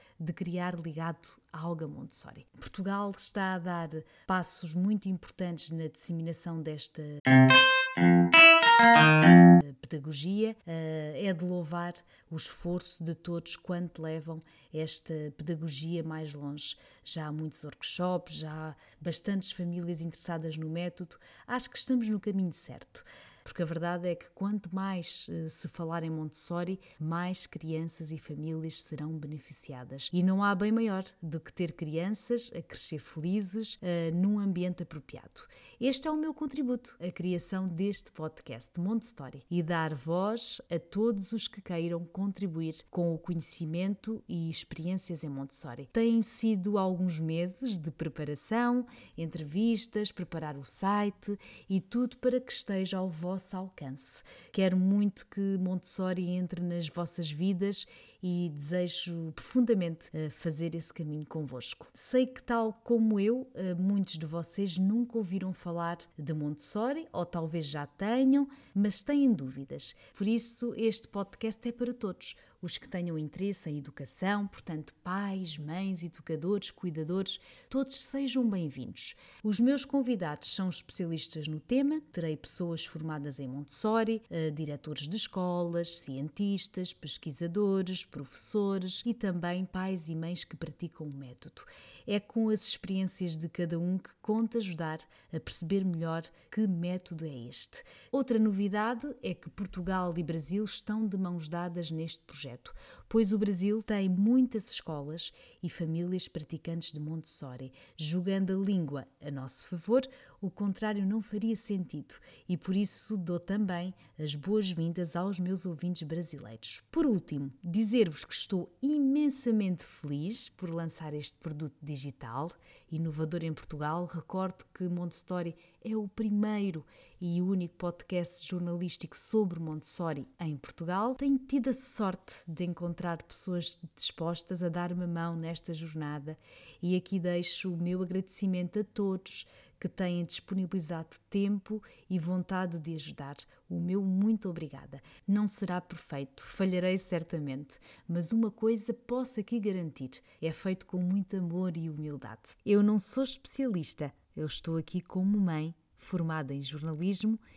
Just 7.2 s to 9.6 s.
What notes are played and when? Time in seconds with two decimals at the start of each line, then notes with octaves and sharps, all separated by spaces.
7.27 C3
7.50 C5
7.97 F2
8.34 E4
8.63 A#4
8.79 A#3
8.96 D#3
9.23 F2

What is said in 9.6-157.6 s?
pedagogia. Eh, é de louvar o esforço de todos quanto levam esta pedagogia mais longe. Já há muitos workshops, já há bastantes famílias interessadas no método. Acho que estamos no caminho certo. Porque a verdade é que quanto mais uh, se falar em Montessori, mais crianças e famílias serão beneficiadas. E não há bem maior do que ter crianças a crescer felizes uh, num ambiente apropriado. Este é o meu contributo à criação deste podcast Montessori e dar voz a todos os que queiram contribuir com o conhecimento e experiências em Montessori. Têm sido alguns meses de preparação, entrevistas, preparar o site e tudo para que esteja ao vosso alcance. Quero muito que Montessori entre nas vossas vidas e desejo profundamente eh, fazer esse caminho convosco. Sei que, tal como eu, eh, muitos de vocês nunca ouviram falar de Montessori ou talvez já tenham, mas têm dúvidas. Por isso, este podcast é para todos os que tenham interesse em educação, portanto, pais, mães, educadores, cuidadores, todos sejam bem-vindos. Os meus convidados são especialistas no tema, terei pessoas formadas em Montessori, uh, diretores de escolas, cientistas, pesquisadores, professores e também pais e mães que praticam o método. É com as experiências de cada um que conta ajudar a perceber melhor que método é este. Outra novidade é que Portugal e Brasil estão de mãos dadas neste projeto pois o Brasil tem muitas escolas e famílias praticantes de Montessori. Jogando a língua a nosso favor, o contrário não faria sentido e por isso dou também as boas-vindas aos meus ouvintes brasileiros. Por último, dizer-vos que estou imensamente feliz por lançar este produto digital, inovador em Portugal. Recordo que Montessori é o primeiro e único podcast jornalístico sobre Montessori em Portugal. Tenho tido a sorte de encontrar pessoas dispostas a dar-me a mão nesta jornada e aqui deixo o meu agradecimento a todos que têm disponibilizado tempo e vontade de ajudar. O meu muito obrigada. Não será perfeito, falharei certamente, mas uma coisa posso aqui garantir: é feito com muito amor e humildade. Eu não sou especialista, eu estou aqui como mãe formada em jornalismo